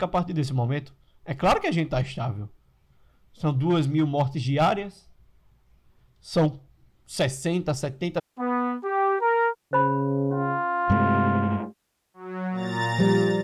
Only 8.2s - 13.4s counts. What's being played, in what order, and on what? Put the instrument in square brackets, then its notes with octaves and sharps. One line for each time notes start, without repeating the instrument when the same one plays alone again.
[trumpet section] B3
G4
A#4
[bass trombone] C#3 [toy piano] C5 B5
[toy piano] C#4 [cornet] F4
[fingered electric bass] G2 G#3 A3 [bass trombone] C3
[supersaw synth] F#3
A#2 A#5 A6
[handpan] F3 G3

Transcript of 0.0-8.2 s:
a partir desse momento. É claro que a gente está estável. São duas mil mortes diárias, são 60, 70